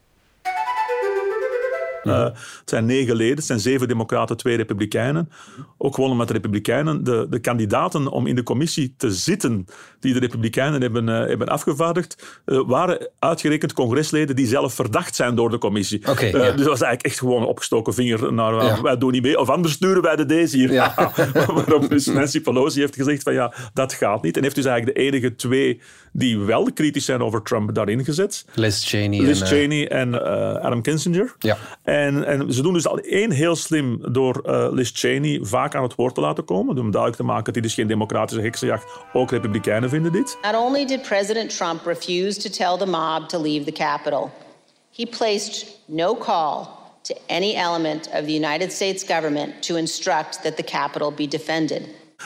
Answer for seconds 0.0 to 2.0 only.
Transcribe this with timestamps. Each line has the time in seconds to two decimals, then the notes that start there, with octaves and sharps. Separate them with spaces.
0.45 F#5
0.56 A5
0.66 B5
0.76 A5
0.88 B4
1.02 G4
1.16 G4
1.30 A4
1.41 C5
1.51 B4
1.62 C5
1.72 E5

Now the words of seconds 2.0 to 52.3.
Uh, het zijn negen leden, het zijn zeven democraten, twee republikeinen. Ook gewoon omdat de republikeinen, de, de kandidaten om in de commissie te zitten, die de republikeinen hebben, uh, hebben afgevaardigd, uh, waren uitgerekend congresleden die zelf verdacht zijn door de commissie. Okay, Dus dat was eigenlijk echt gewoon opgestoken vinger naar ja. wij doen niet mee. Of anders sturen wij de deze hier. Ja. Waarop dus Nancy Pelosi heeft gezegd van ja, dat gaat niet. En heeft dus eigenlijk de enige twee die wel kritisch zijn over Trump daarin gezet. Liz Cheney. Liz en, Cheney en uh, Adam Kinzinger. Ja. En, en ze doen dus al één heel slim door uh, Liz Cheney vaak aan het woord te laten komen. Om duidelijk te maken dat dit is geen democratische heksenjacht. Ook republikeinen vinden dit. Not only did President Trump refuse to tell the mob to leave the Capitol, he placed no call to any element of the United States government to instruct that the Capitol be defended.